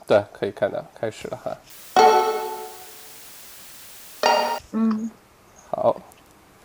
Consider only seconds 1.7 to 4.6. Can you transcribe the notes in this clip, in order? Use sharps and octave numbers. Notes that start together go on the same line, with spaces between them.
F#4 A4
D#5 A#5